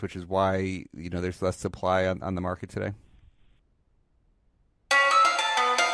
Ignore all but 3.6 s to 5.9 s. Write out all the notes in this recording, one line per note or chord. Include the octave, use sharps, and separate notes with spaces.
C#4
E6
F5
A5
B3
F5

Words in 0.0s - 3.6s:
which is why, you know, there's less supply on, on the market today?